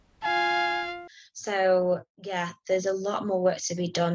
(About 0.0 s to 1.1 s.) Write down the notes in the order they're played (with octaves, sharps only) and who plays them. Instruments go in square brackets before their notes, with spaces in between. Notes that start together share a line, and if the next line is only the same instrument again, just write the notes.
[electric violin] F4 F5 [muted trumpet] G#5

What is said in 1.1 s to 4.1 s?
so, yeah, there's a lot more work to be done.